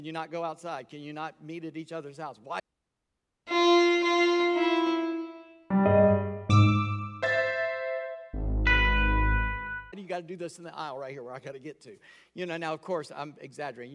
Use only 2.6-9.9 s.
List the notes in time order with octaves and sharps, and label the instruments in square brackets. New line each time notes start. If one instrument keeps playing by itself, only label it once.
[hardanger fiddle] F4
F4
E4
[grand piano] G3
[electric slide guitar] G2 G#4 D#5
[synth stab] G#2 D6 E6
[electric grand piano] C5 E5 A6
[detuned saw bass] G#1
[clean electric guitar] B4